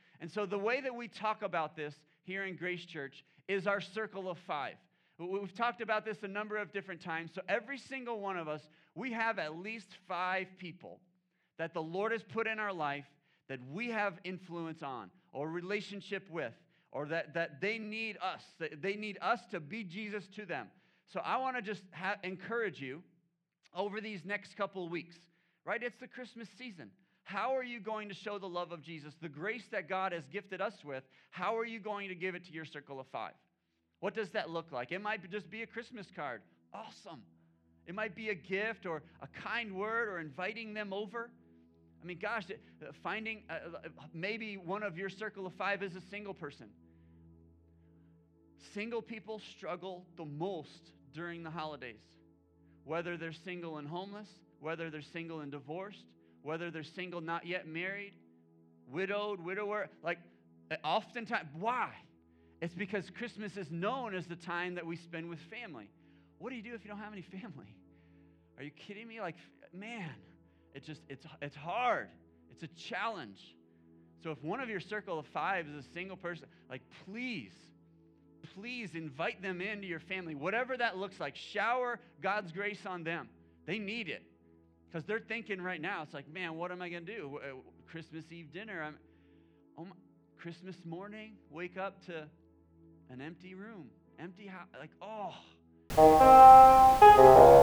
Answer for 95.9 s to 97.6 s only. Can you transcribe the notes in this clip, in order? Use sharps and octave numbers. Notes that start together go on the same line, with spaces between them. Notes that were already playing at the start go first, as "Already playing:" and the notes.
D#3
C4
G#4
C3
C#2